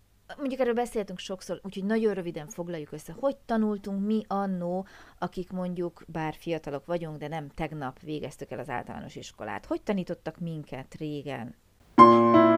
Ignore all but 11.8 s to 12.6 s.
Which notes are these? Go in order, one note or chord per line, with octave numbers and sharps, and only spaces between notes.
A#2 C6
E4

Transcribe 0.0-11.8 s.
mondjuk erről beszéltünk sokszor, úgyhogy nagyon röviden foglaljuk össze, hogy tanultunk mi annó, akik mondjuk, bár fiatalok vagyunk, de nem tegnap végeztük el az általános iskolát. Hogy tanítottak minket régen?